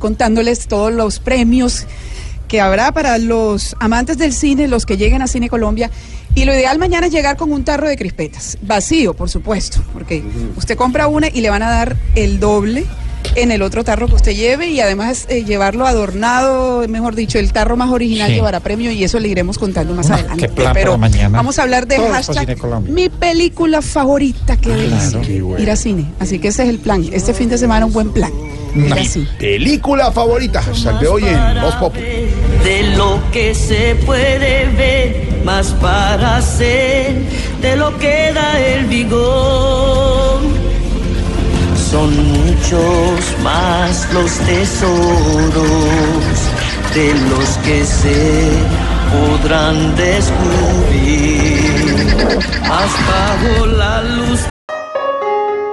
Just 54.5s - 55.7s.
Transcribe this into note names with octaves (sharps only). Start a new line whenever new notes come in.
D#5
C#5
G#4
G#4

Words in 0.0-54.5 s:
contándoles todos los premios que habrá para los amantes del cine, los que lleguen a Cine Colombia. Y lo ideal mañana es llegar con un tarro de crispetas, vacío, por supuesto, porque usted compra una y le van a dar el doble en el otro tarro que usted lleve y además eh, llevarlo adornado, mejor dicho, el tarro más original Sí. llevará premio y eso le iremos contando más Ah, adelante. qué plan Pero para mañana. vamos a hablar del Todos para hashtag mi película favorita, qué delicia, qué bueno. ir a cine. Así que ese es el plan. Este fin de semana un buen plan. Cine. Película favorita, hashtag de hoy en Voz Populi. de lo que se puede ver, más para hacer de lo que da el vigor. Son muchos más los tesoros de los que se podrán descubrir. Más bajo la luz